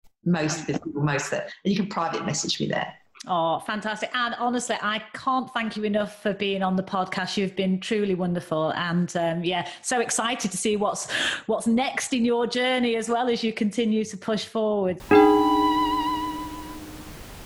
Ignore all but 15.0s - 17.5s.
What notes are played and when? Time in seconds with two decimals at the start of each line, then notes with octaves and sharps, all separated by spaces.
15.11 D4 D#4 G#4 G5 B5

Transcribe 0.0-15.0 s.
most visible, most that. And you can private message me there. Oh, fantastic. And honestly, I can't thank you enough for being on the podcast. You've been truly wonderful. And um, yeah, so excited to see what's what's next in your journey as well as you continue to push forward.